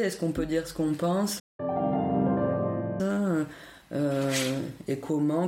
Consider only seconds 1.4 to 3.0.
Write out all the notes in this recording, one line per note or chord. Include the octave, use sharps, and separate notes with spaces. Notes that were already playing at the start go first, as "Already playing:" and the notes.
F2 D5
G5
D#3 G3 F5
F2 F5
D#3 G3
A2 C5
D5
F3
D#5
A2
F3